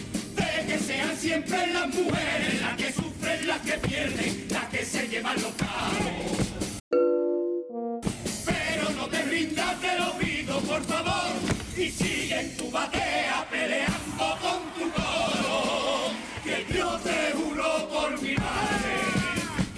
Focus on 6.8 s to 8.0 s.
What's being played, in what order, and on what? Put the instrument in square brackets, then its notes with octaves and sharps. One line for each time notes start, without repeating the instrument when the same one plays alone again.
[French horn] D4 [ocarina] F4 [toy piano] B4
[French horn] A#3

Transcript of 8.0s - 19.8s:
Pero no te rindas, te lo pido por favor y sigue en tu batea